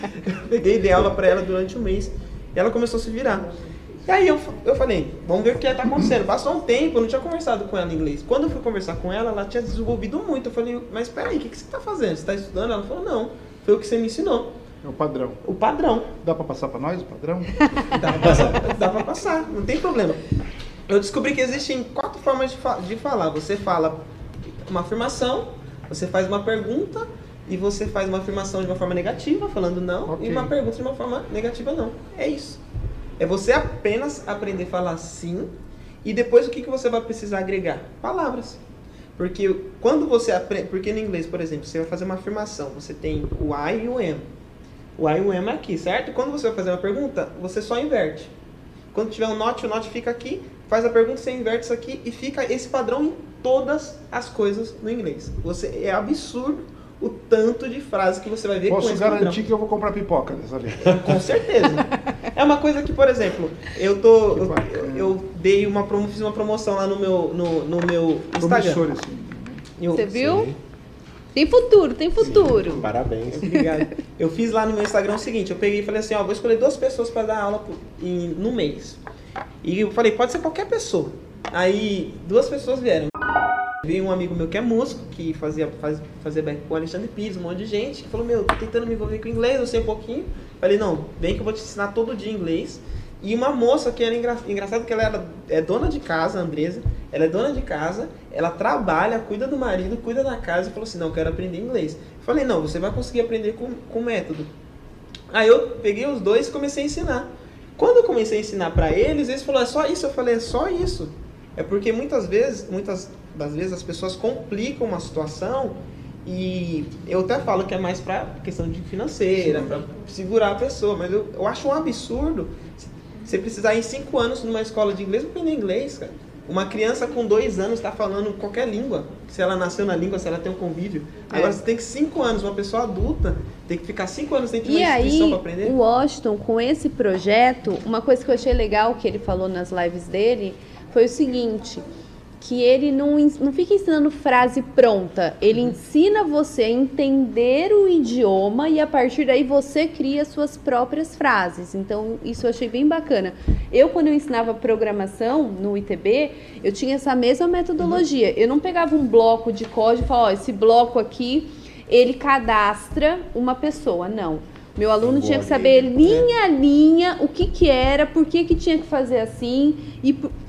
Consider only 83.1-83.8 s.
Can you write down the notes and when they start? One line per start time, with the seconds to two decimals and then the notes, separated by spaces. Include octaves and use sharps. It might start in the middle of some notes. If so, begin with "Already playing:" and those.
83.15 D#6
83.22 F#6
83.29 A#5
83.36 F#5